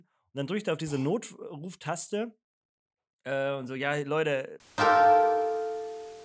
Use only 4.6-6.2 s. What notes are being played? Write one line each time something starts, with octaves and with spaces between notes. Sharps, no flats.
D#4 F4 G4 A4 A#4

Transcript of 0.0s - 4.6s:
Und dann drückt er auf diese Notruftaste äh, und so, ja, Leute,